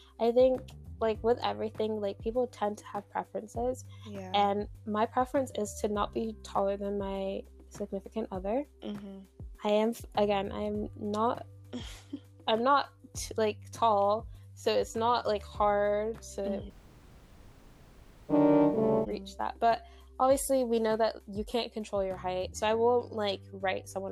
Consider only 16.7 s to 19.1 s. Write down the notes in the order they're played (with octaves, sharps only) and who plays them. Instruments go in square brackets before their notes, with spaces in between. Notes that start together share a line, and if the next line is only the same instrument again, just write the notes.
[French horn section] D3 D#3 F#3 D4
D2 A2 C#3 G3 A3